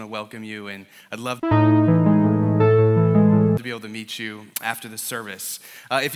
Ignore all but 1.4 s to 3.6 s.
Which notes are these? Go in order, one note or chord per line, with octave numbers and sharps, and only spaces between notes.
E4
A2 D#4
A2
E3
G#3
A2
A2
A2 A4
A2
E3
G#3
A2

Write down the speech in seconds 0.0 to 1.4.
to welcome you and I'd love